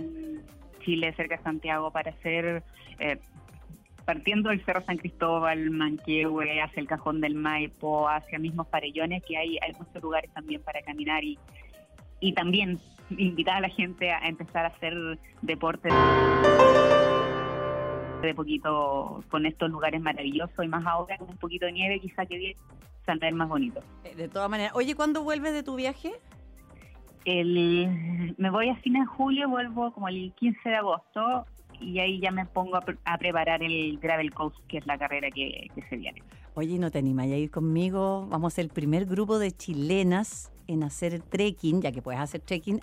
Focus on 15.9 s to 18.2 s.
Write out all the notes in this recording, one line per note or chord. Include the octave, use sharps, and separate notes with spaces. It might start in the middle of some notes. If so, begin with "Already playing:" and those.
Already playing: F#1 E2 C3 C6
D5
C5
D5
D5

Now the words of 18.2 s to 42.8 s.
de poquito con estos lugares maravillosos y más ahora con un poquito de nieve, quizá que bien ver más bonito. Eh, de todas maneras, oye, ¿cuándo vuelves de tu viaje? El, me voy a fines de julio, vuelvo como el 15 de agosto y ahí ya me pongo a, preparar el Gravel Coast, que es la carrera que, se viene. Oye, ¿no te animas a ir conmigo? Vamos a ser el primer grupo de chilenas en hacer trekking, ya que puedes hacer trekking